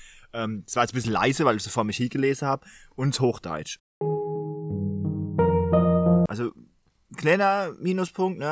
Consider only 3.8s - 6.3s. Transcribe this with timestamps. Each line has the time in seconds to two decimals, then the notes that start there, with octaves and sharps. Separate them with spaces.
4.01 D#3 G#4
4.36 D#3
4.70 G2
5.05 D#3
5.38 F2 A#4
5.72 F3 D#5
6.06 F3